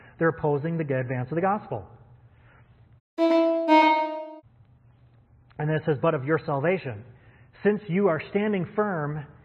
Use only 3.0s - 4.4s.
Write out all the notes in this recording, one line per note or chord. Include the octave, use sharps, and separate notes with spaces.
E4
D#4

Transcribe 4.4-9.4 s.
And then it says, but of your salvation. Since you are standing firm